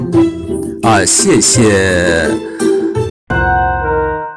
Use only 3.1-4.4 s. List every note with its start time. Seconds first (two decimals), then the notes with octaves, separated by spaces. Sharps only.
3.30 C2 F2 A#2 C5 F#5 A#5
3.81 D#3 D#4 A#4